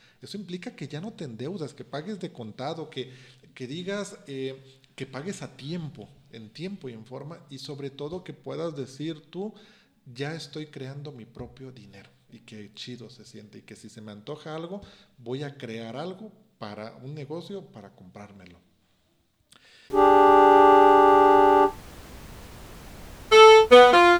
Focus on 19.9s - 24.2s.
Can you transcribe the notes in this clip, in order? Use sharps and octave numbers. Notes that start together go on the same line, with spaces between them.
D4 G4 G#4
A4
B3
F4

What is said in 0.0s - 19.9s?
Eso implica que ya no te endeudas, que pagues de contado, que, que digas eh, que pagues a tiempo, en tiempo y en forma, y sobre todo que puedas decir tú, ya estoy creando mi propio dinero y que chido se siente y que si se me antoja algo, voy a crear algo para un negocio para comprármelo.